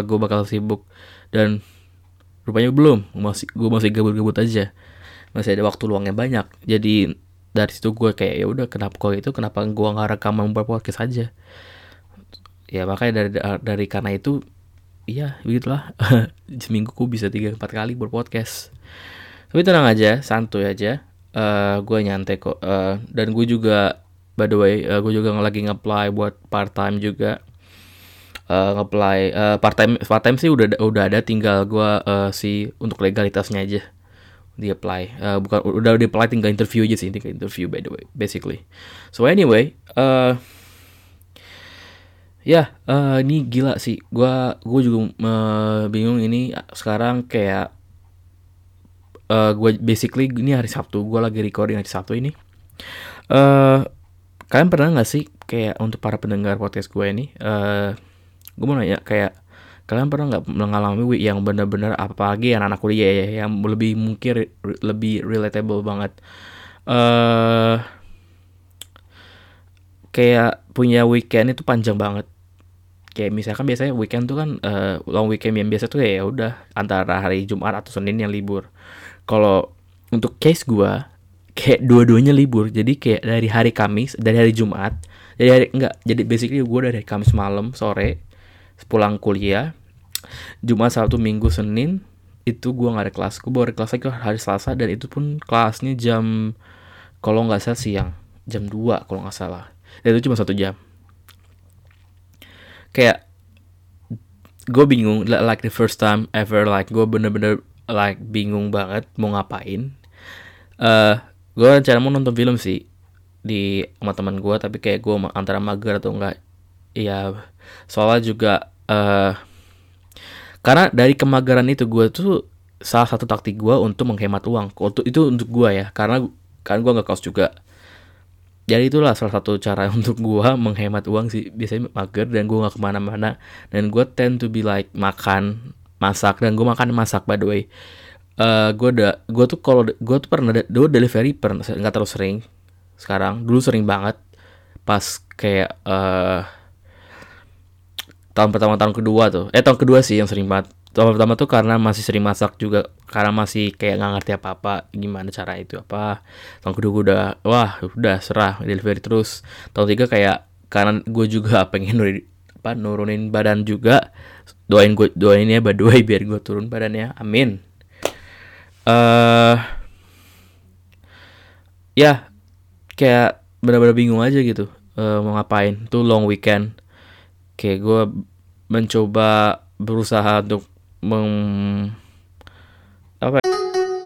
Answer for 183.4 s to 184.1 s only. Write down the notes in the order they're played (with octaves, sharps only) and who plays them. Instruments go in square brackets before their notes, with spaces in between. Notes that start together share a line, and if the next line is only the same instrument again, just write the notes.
[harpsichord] F#4
G#4
F#4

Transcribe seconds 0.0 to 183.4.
gue bakal sibuk dan rupanya belum. Masih gue masih gabut-gabut aja. Masih ada waktu luangnya banyak. Jadi dari situ gue kayak ya udah kenapa kok itu kenapa gue nggak rekam membuat podcast aja? Ya makanya dari dari karena itu iya begitulah. Seminggu gue bisa tiga empat kali buat podcast. Tapi tenang aja santuy aja. Uh, gue nyantai kok. Uh, dan gue juga by the way uh, gue juga lagi nge-apply buat part time juga. Uh, nge-apply uh, part time part time sih udah udah ada tinggal gue uh, si untuk legalitasnya aja di apply. Uh, bukan udah di apply tinggal interview aja sih tinggal interview by the way basically. So anyway uh, ya yeah, uh, ini gila sih. Gua gue juga uh, bingung ini sekarang kayak uh, gue basically ini hari Sabtu gue lagi recording hari Sabtu ini. Uh, kalian pernah nggak sih kayak untuk para pendengar podcast gue ini uh, gue mau nanya kayak kalian pernah nggak mengalami yang benar-benar apalagi anak-anak kuliah ya yang lebih mungkin lebih relatable banget? Uh, kayak punya weekend itu panjang banget. Kayak misalkan biasanya weekend tuh kan uh, long weekend yang biasa tuh ya udah antara hari Jumat atau Senin yang libur. Kalau untuk case gua kayak dua-duanya libur. Jadi kayak dari hari Kamis dari hari Jumat jadi hari enggak jadi basically gua dari Kamis malam sore pulang kuliah Jumat Sabtu Minggu Senin itu gue nggak ada kelas. Gue baru kelas lagi hari Selasa dan itu pun kelasnya jam kalau nggak salah siang jam 2 kalau nggak salah. Dan itu cuma satu jam. Kayak gue bingung like the first time ever like gue bener-bener like bingung banget mau ngapain. Uh, eh, gue rencana mau nonton film sih di sama teman gue tapi kayak gue antara mager atau enggak ya soalnya juga uh, karena dari kemageran itu gue tuh salah satu taktik gue untuk menghemat uang. Untuk itu untuk gue ya karena kan gue nggak kos juga. Jadi itulah salah satu cara untuk gue menghemat uang sih. Biasanya mager dan gue nggak ke mana-mana. Dan gue tend to be like makan masak dan gue makan masak by the way. Uh, gue udah gue tuh kalau gue tuh pernah gue delivery pernah nggak terlalu sering. Sekarang dulu sering banget. Pas kayak uh, tahun pertama tahun kedua tuh. Eh tahun kedua sih yang sering banget. Tahun pertama tuh karena masih sering masak juga karena masih kayak nggak ngerti apa apa gimana cara itu apa. Tahun kedua gue udah wah udah serah delivery terus. Tahun tiga kayak karena gue juga pengen nurunin, apa nurunin badan juga. Doain gue doain ya way biar gue turun badannya. Amin. Eh uh, ya kayak benar-benar bingung aja gitu uh, mau ngapain. Tuh long weekend kayak gue mencoba berusaha untuk meng apa